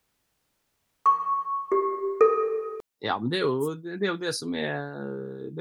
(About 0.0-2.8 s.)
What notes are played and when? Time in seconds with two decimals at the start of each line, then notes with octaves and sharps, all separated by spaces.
1.06 C#6
1.72 G4
2.21 A4